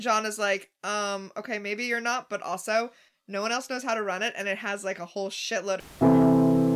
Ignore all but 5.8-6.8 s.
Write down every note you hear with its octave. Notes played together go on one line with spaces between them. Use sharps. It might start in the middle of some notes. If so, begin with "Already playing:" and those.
C3 E3 C4 A4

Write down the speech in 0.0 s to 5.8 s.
John is like, um, okay, maybe you're not, but also no one else knows how to run it and it has like a whole shitload